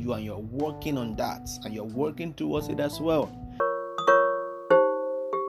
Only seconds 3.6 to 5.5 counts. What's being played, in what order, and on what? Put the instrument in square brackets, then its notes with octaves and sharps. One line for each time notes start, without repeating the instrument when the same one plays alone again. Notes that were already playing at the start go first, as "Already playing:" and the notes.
Already playing: [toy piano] F4 A#4 C#5 C#6
D#6
F4 A#4 C#5 C#6
D#4 G4 C5
G4